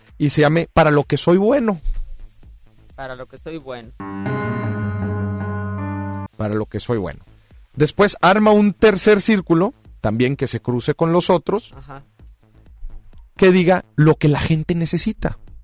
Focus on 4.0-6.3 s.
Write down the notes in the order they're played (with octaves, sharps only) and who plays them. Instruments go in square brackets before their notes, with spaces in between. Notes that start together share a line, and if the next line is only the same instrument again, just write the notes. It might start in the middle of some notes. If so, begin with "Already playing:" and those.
Already playing: [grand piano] G2
[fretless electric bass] C3 [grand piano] G#3
[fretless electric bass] A#2
[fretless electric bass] G#2 [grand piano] G#3
[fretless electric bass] G2
[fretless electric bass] G2 [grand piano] G#3
[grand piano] G#3
D4